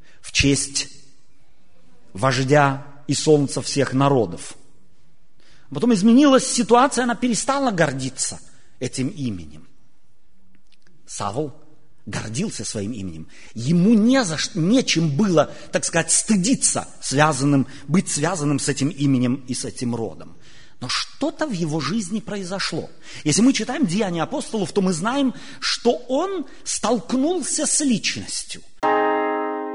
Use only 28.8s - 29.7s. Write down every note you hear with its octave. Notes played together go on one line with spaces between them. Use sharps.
C4 D#4 G#4 A#5